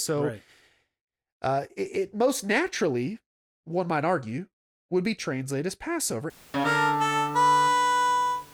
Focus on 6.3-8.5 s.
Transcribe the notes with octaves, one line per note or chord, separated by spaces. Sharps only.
C#3
D3 A#4
A4
B4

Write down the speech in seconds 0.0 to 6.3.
So right. uh, it, it most naturally, one might argue, would be translated as Passover.